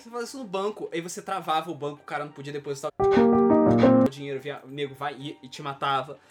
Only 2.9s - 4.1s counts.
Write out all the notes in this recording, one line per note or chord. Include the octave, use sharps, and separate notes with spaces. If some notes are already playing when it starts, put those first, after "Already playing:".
G4
A#3
G4
D#4
A#2
C4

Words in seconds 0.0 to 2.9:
você fazia isso no banco, aí você travava o banco, o cara não podia depositar